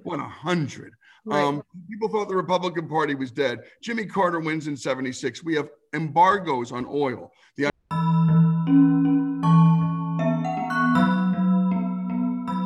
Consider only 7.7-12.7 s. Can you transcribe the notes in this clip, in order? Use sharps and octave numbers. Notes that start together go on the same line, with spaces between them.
E3 B5 E6
E3
C#4
C#4
E3 A5 C#6
E3
B3 E5
F#5
B3
C#6 F#6
F#3 B5 E6
F#3
B3
B3
F#3 B5 E6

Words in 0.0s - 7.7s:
what, 100. Right. Um, people thought the Republican Party was dead. Jimmy Carter wins in 76. We have embargoes on oil, the yeah.